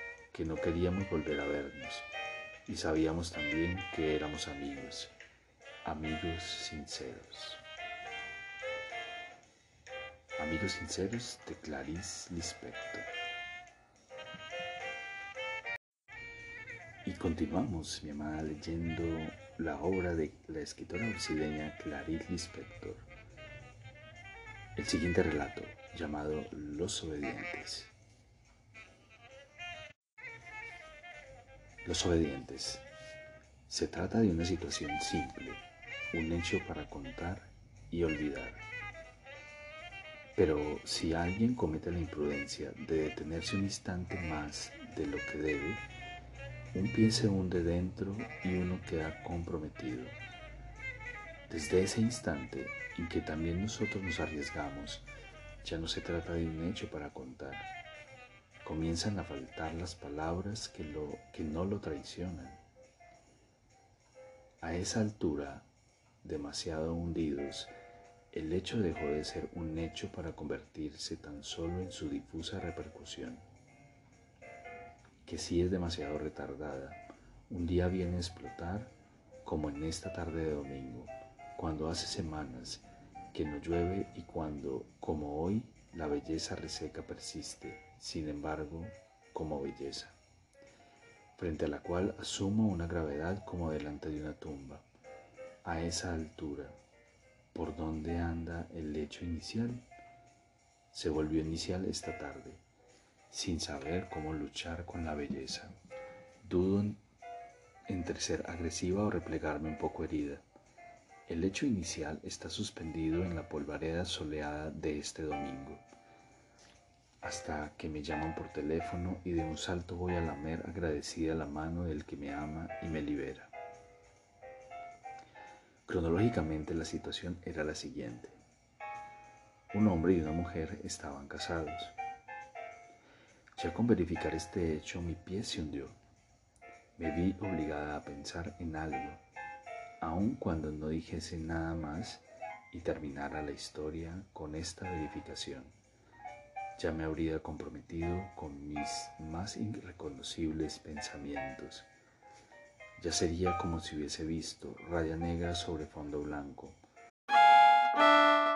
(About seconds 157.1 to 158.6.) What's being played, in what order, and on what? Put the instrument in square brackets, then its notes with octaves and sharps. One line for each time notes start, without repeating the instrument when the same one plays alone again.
[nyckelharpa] F5 G#5
D4 E5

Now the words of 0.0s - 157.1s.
que no queríamos volver a vernos. Y sabíamos también que éramos amigos, amigos sinceros. Amigos sinceros de Clarice Lispector. Y continuamos, mi amada, leyendo la obra de la escritora brasileña Clarice Lispector. El siguiente relato, llamado Los Obedientes. Los Obedientes. Se trata de una situación simple, un hecho para contar y olvidar pero si alguien comete la imprudencia de detenerse un instante más de lo que debe, un pie se hunde dentro y uno queda comprometido. Desde ese instante en que también nosotros nos arriesgamos, ya no se trata de un hecho para contar. Comienzan a faltar las palabras que, lo, que no lo traicionan. A esa altura, demasiado hundidos, el hecho dejó de ser un hecho para convertirse tan solo en su difusa repercusión, que si es demasiado retardada, un día viene a explotar como en esta tarde de domingo, cuando hace semanas que no llueve y cuando, como hoy, la belleza reseca persiste, sin embargo, como belleza, frente a la cual asumo una gravedad como delante de una tumba. A esa altura, por dónde anda el lecho inicial. Se volvió inicial esta tarde, sin saber cómo luchar con la belleza. Dudo entre ser agresiva o replegarme un poco herida. El lecho inicial está suspendido en la polvareda soleada de este domingo, hasta que me llaman por teléfono y de un salto voy a lamer agradecida la mano del que me ama y me libera. Cronológicamente la situación era la siguiente. Un hombre y una mujer estaban casados. Ya con verificar este hecho mi pie se hundió. Me vi obligada a pensar en algo, aun cuando no dijese nada más y terminara la historia con esta verificación. Ya me habría comprometido con mis más irreconocibles pensamientos. Ya sería como si hubiese visto raya negra sobre fondo blanco